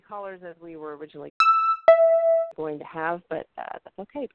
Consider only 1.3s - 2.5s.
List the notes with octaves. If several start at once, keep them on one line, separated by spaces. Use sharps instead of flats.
E6
E5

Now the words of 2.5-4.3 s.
going to have, but uh, that's okay